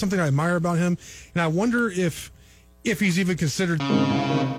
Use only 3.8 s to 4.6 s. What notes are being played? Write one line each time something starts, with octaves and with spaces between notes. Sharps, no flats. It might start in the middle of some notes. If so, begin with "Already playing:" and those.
Already playing: C#3
G#2 D#3 G#3 C4
C2
C3 D#3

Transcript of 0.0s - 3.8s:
something I admire about him, and I wonder if if he's even considered